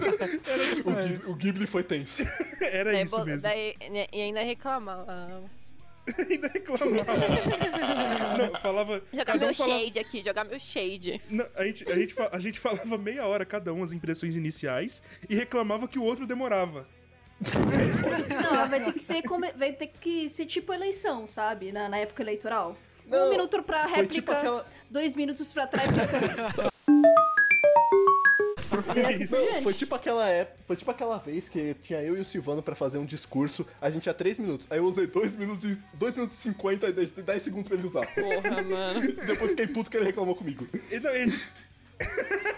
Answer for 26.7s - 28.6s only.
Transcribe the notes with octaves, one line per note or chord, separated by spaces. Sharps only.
D4
E5
D#6
G#6
D7
D5
A#5
G4
C#6
G#6
G#4